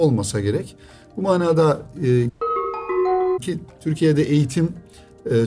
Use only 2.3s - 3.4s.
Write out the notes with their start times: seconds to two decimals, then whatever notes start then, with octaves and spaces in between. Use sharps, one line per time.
2.41 A#4
2.56 G4
2.74 A5
2.89 F#4
3.05 F#5
3.20 F#4